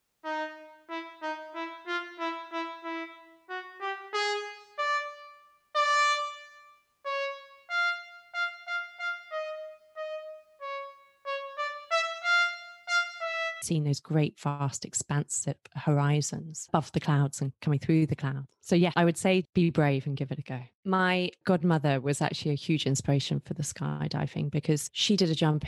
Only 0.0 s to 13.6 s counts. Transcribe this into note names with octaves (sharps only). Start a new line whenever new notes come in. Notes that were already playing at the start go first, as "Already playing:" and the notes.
D#4
E4
D#4
E4
F4
E4
E4
E4
F#4
G4
G#4
D5
D5
C#5
F5
F5
F5
F5
D#5
D#5
C#5
C#5
D5
E5
F5
F5
E5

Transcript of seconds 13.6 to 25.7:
seeing those great, vast, expansive horizons above the clouds and coming through the clouds. So, yeah, I would say be brave and give it a go. My godmother was actually a huge inspiration for the skydiving because she did a jump